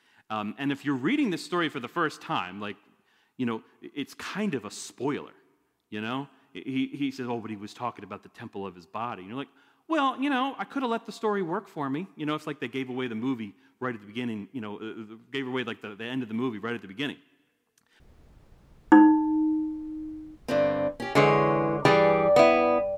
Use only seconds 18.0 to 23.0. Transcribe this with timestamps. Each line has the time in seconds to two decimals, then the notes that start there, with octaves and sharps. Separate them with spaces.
18.92 D#4
20.48 G2 D3 C4
21.00 C#4 G4
21.15 F#2 D3 E3 G#3 G#4 C#5
21.85 G2 E3 G3 G#4 D5 G5
22.36 B3 E4